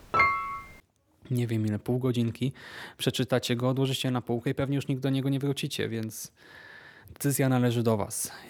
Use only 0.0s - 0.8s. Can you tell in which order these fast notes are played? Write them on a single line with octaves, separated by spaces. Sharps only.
E6 C#6 C7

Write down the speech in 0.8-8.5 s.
nie wiem ile, pół godzinki, przeczytacie go, odłożycie na półkę i pewnie już nigdy do niego nie wrócicie, więc decyzja należy do Was.